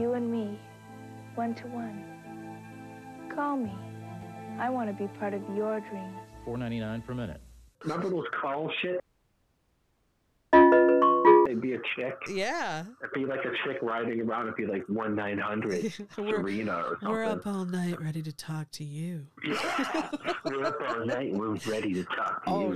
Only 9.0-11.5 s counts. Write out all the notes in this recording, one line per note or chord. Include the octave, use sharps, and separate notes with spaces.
C#4 F4 D#5
B4 D#5
B4
C6 C#6
F4 G#4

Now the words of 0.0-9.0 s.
You and me, one to one. Call me. I want to be part of your dreams. Four ninety nine per minute. Remember those call shit?